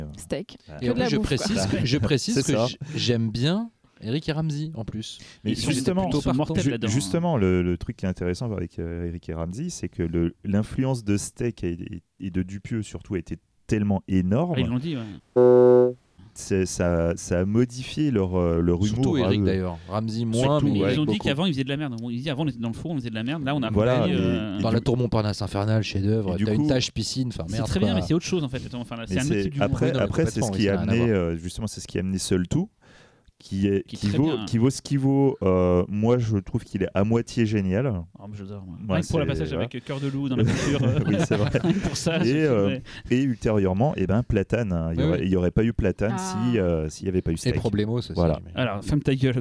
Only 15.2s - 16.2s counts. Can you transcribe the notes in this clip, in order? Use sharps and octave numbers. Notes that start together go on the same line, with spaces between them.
B2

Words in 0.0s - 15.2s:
euh. Steak. Et Que en plus, je précise, Bah, je précise que j'aime bien Eric et Ramsey en plus. Mais Ils sont justement, plutôt partant. mortels Ju- là-dedans. hein. Justement, le, le truc qui est intéressant avec euh, Eric et Ramsey, c'est que l'influence de Steak et, et de Dupieux surtout a été tellement énorme, Ah, ils l'ont dit, ouais.